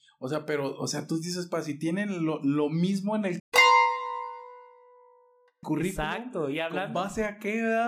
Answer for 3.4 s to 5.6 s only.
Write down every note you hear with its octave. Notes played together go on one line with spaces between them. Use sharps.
B4 A#5 C6